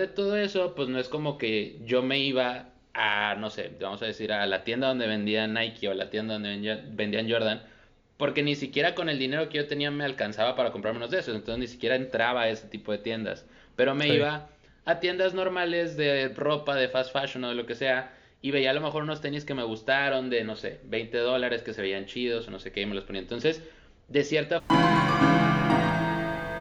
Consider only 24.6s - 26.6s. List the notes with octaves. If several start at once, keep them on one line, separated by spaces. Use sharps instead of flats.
C#2 C#3 E3 B5
C6
C#6
D6
C#2 C#3 E3
A2 E3 A#5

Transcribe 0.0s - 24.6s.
de todo eso, pues no es como que yo me iba a, no sé, vamos a decir, a la tienda donde vendían Nike o la tienda donde vendían Jordan, porque ni siquiera con el dinero que yo tenía me alcanzaba para comprarme unos de esos, entonces ni siquiera entraba a ese tipo de tiendas, pero me iba a tiendas normales de ropa, de fast fashion o de lo que sea, y veía a lo mejor unos tenis que me gustaron de, no sé, 20 dólares que se veían chidos o no sé qué, y me los ponía. Entonces, de cierta